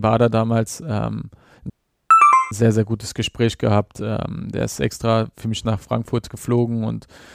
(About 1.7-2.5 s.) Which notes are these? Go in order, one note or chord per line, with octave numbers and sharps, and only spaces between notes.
E6
D6
C6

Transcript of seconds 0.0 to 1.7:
Bader damals, ähm, ein